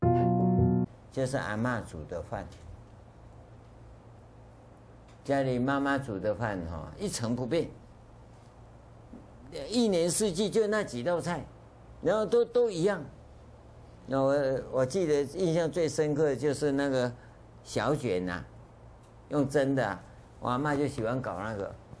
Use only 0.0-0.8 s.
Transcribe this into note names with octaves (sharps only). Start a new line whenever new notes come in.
B2 F4
F#3
F#3
B2